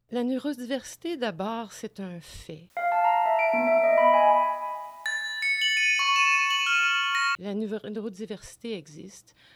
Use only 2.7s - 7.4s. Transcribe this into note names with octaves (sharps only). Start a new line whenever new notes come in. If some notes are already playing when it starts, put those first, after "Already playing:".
F5
A5
A#5
E5
D7
B3
E5
D#5
B5
G#5
A6
C#7
F#7
D#7
C#6
E7
F#7
F6
A#6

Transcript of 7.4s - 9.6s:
La neurodiversité existe,